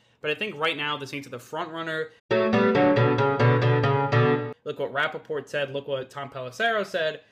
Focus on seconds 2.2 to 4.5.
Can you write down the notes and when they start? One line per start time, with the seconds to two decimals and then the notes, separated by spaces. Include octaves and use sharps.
2.31 F#3 A3
2.53 G3 B3
2.75 D3 F#3
2.96 B2 D3
3.18 C#3
3.40 B2 D3
3.62 B2 D3
3.83 C#3
4.12 B2 D3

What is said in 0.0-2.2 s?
But I think right now the Saints are the front runner.